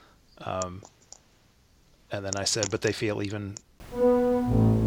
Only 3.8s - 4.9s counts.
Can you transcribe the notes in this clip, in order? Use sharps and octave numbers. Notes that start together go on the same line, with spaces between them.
B3
A1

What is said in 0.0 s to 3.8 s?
Um, and then I said, but they feel even